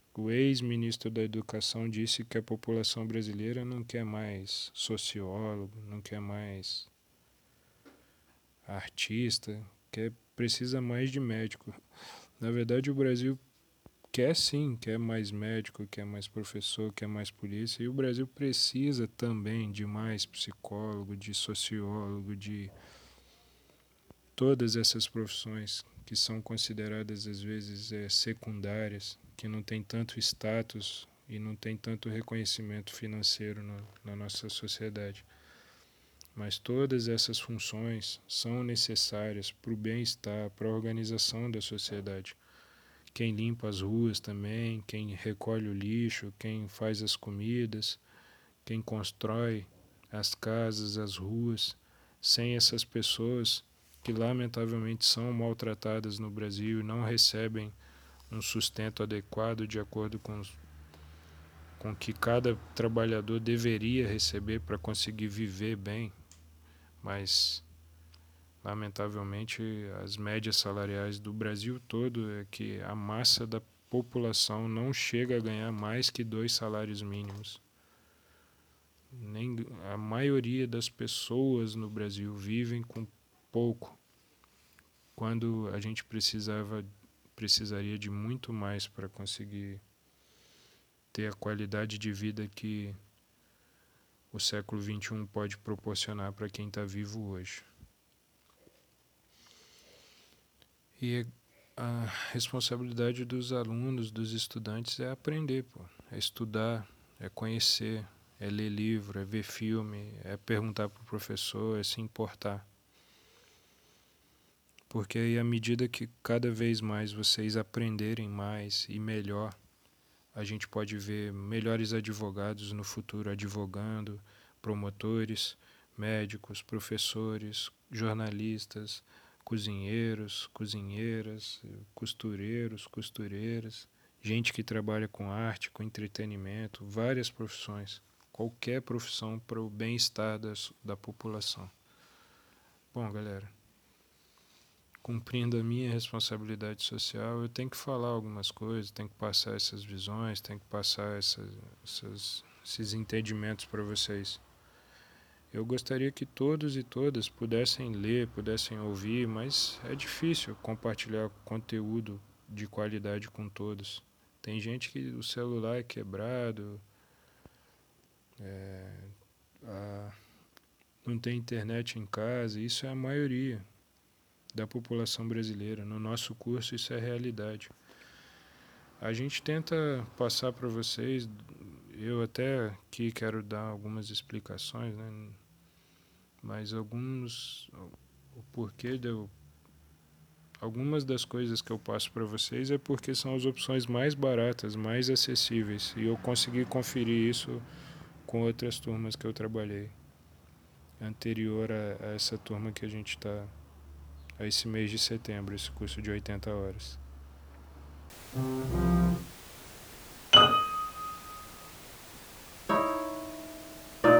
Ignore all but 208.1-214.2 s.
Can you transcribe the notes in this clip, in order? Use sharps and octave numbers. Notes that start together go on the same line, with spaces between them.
C3
C2 F3
D#6 F#7
D#4 E4 C#5
A#2 D#4 F4 D5